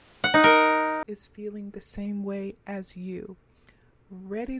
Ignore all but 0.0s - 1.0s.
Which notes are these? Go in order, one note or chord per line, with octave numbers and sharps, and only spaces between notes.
F#5
D#4
A#4